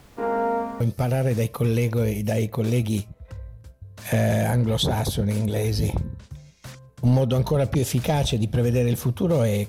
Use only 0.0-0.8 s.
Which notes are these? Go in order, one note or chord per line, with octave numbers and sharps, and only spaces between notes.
G#3 A#3 C4